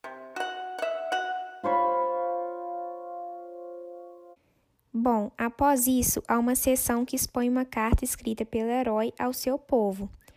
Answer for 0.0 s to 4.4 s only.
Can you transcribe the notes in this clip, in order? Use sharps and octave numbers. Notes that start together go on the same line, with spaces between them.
C3
F#4 F#5
E5 F#5
F#4 F#5
F4 C5 C#5 B5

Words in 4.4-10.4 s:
Bom, após isso, há uma seção que expõe uma carta escrita pelo herói ao seu povo.